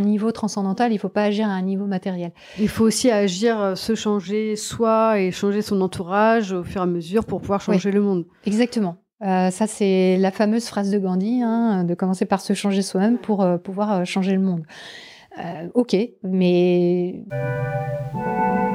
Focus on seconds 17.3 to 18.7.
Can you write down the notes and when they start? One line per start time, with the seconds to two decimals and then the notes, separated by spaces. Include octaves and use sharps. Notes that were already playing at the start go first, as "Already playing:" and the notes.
Already playing: C3 B4 D5 G5
17.42 B2 D3
18.14 F#3 A3 B4 F#5 A5
18.26 F#3 A3
18.39 G3 B3
18.50 F#3 A3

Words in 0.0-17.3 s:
niveau transcendantal, il ne faut pas agir à un niveau matériel. Il faut aussi agir, euh, se changer soi et changer son entourage au fur et à mesure pour pouvoir changer le monde. Exactement. Euh, ça, c'est la fameuse phrase de Gandhi, hein, de commencer par se changer soi-même pour euh, pouvoir euh, changer le monde. Euh, ok, mais